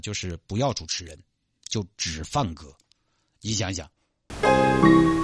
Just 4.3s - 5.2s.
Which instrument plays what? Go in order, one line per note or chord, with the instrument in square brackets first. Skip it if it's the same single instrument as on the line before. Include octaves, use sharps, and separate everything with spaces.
[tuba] C2 [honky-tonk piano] G#4 C5 G#5
[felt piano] E3 [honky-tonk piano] C#6 A#6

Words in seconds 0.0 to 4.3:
就是不要主持人，就只放歌。你想想，